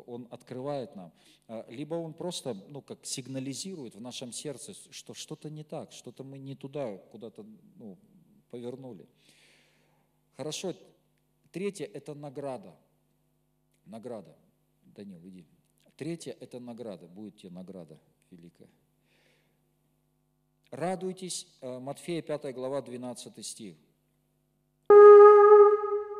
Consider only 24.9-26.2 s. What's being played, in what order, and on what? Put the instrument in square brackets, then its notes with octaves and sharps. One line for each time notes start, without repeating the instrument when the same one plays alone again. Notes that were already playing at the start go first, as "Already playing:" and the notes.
Already playing: [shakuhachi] G#4